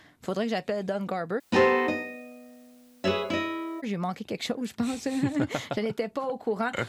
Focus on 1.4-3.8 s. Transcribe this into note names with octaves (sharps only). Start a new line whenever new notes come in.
B3 D#4 G4 A4 C5
D#5
G#4 B4 C#5 E5
E4 D#5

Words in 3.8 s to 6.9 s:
J'ai manqué quelque chose, je pense. je n'étais pas au courant.